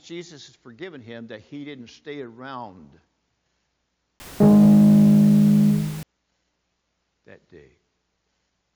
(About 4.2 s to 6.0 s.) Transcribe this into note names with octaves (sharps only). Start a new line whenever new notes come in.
D#3 G#3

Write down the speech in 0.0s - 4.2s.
Jesus has forgiven him that he didn't stay around